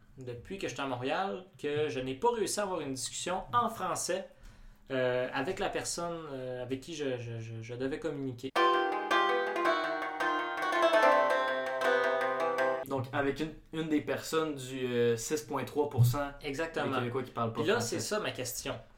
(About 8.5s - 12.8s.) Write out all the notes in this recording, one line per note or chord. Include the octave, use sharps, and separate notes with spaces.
B3 F4 G4
D#3
G#3
G#3 F4 G4
B3
G#3
F4
D#3 E4 F#4
D#3
D#3
D#3 D#4 F4
D#3
D#3 F#4
A3 F4
E4
A3 D#4
C4 D4
C3
C3 C4
C3
C3
C4
C3 B3
C3
C3
E3
C3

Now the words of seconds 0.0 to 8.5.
depuis que je suis à Montréal que je n'ai pas réussi à avoir une discussion en français euh, avec la personne euh, avec qui je, je- je- je devais communiquer.